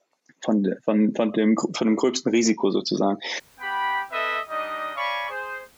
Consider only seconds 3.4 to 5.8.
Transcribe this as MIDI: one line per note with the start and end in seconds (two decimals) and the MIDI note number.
3.59 4.01 59
3.59 4.01 67
3.59 4.01 79
3.59 4.01 83
4.11 4.38 60
4.11 4.38 69
4.11 4.38 71
4.11 4.38 75
4.11 4.38 76
4.49 4.91 55
4.49 4.91 62
4.49 4.91 63
4.49 4.91 75
4.95 5.26 73
4.95 5.26 74
4.95 5.26 77
4.95 5.26 80
4.95 5.26 83
4.95 5.26 85
5.29 5.61 68
5.29 5.61 72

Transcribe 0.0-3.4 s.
von, der, von, von, dem, von dem gröbsten Risiko sozusagen.